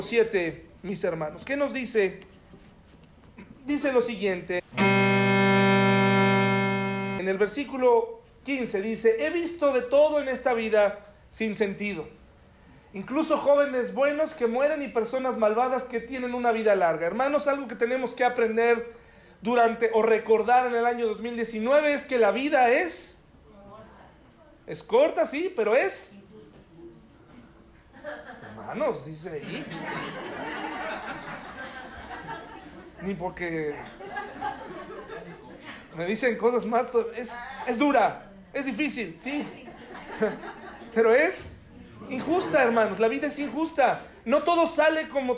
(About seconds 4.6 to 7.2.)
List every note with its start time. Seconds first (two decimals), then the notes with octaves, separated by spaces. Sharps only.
4.75 B2 G3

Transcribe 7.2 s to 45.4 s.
en el versículo 15 dice, he visto de todo en esta vida sin sentido. Incluso jóvenes buenos que mueren y personas malvadas que tienen una vida larga. Hermanos, algo que tenemos que aprender durante o recordar en el año 2019 es que la vida es es corta, sí, pero es hermanos, dice ahí. Ni porque me dicen cosas más, es, es dura, es difícil, sí. Pero es injusta, hermanos, la vida es injusta. No todo sale como